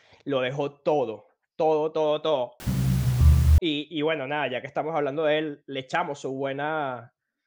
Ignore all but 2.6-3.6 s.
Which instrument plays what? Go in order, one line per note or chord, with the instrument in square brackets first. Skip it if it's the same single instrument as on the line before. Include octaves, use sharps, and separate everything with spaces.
[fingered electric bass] C2 C3 F#3
B2
[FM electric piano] D#2